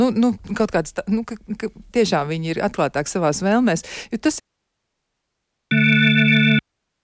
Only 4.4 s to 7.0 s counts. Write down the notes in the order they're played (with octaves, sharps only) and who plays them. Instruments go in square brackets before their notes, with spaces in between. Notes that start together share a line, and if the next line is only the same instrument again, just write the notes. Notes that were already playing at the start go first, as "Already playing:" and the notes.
[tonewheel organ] D3 A3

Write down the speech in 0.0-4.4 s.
Nu, nu, kaut kāds, nu, ka, ka tiešām viņi ir atklātāki savās vēlmēs, jo tas